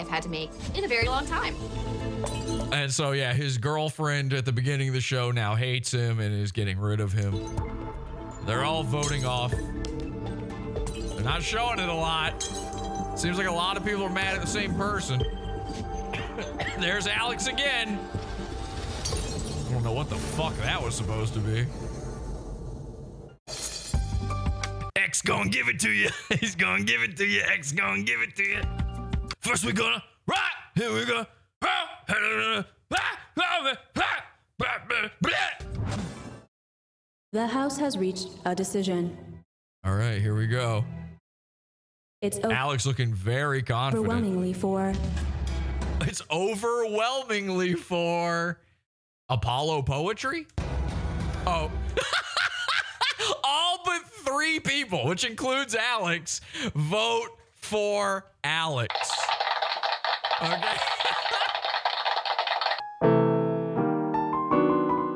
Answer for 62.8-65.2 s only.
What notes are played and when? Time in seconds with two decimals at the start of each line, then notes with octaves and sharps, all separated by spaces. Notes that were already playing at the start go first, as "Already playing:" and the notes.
Already playing: G#5
63.01 C3 E3 A3
63.76 D#3 G3 A#3
64.14 A5
64.33 C6
64.51 D#3 F#3 B3 D4 C#6
64.69 C6
64.89 B5
64.98 C6